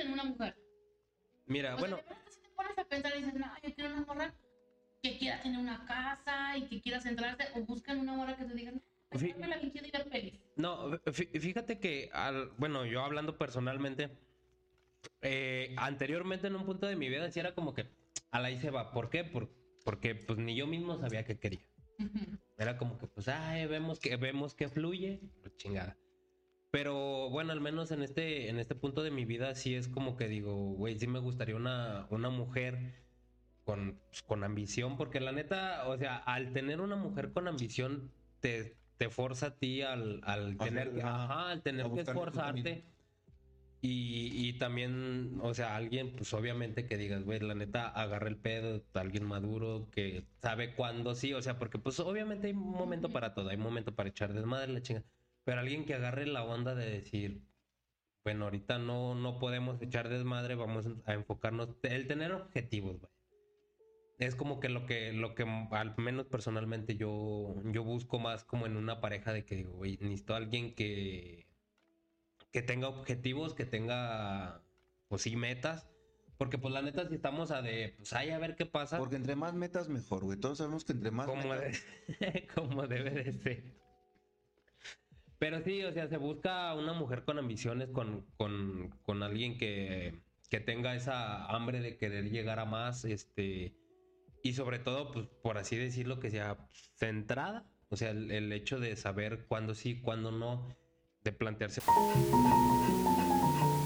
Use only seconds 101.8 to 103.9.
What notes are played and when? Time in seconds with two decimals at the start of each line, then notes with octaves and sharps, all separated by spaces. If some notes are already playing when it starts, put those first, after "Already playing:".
101.88 A#5
101.96 G#3 A5
102.15 C#2
102.33 B1 A#5
102.45 A5
102.51 B1 A#5
102.69 B2 A#5
102.88 F#3
103.06 F2 A5
103.18 A5
103.24 F2
103.30 G#5
103.42 D3 A#5
103.60 D3 A#5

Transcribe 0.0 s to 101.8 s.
en una mujer? Mira, O sea, bueno, de verdad si te pones a pensar y dices, no, yo quiero una morra que quiera tener una casa y que quiera centrarse, o buscan una morra que te diga, no, me la y no, fí- fíjate que, al, bueno, yo hablando personalmente, eh, anteriormente en un punto de mi vida sí era como que a la ahí se va. ¿Por qué? Por- porque pues ni yo mismo sabía qué quería. Era como que, pues, ay, vemos que, vemos que fluye, pues, chingada. Pero bueno, al menos en este, en este punto de mi vida sí es como que digo, güey, sí me gustaría una, una mujer con, pues, con ambición, porque la neta, o sea, al tener una mujer con ambición, te, te forza a ti al, al tener, hacer- que- ajá, al tener a que esforzarte. Y, y también, o sea, alguien, pues obviamente que digas, güey, la neta, agarra el pedo, alguien maduro que sabe cuándo sí, o sea, porque pues obviamente hay un momento para todo, hay un momento para echar desmadre, la chinga. Pero alguien que agarre la onda de decir, bueno, ahorita no, no podemos echar desmadre, vamos a enfocarnos, el tener objetivos, güey. Es como que lo que, lo que al menos personalmente yo, yo busco más como en una pareja de que digo, güey, necesito a alguien que, que tenga objetivos, que tenga, pues sí, metas. Porque pues la neta si estamos a de, pues ay, a ver qué pasa. Porque entre más metas, mejor, güey. Todos sabemos que entre más como, metas... de- como debe de ser. Pero sí, o sea, se busca una mujer con ambiciones, con, con, con alguien que, que tenga esa hambre de querer llegar a más, este, y sobre todo, pues, por así decirlo, que sea centrada, o sea, el, hecho de saber cuándo sí, cuándo no, de plantearse